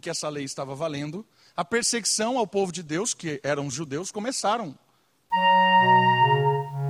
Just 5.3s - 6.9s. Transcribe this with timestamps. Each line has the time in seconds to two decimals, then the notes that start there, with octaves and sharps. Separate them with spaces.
5.32 F#3 A#5
5.75 B2
6.19 C#3
6.63 C#3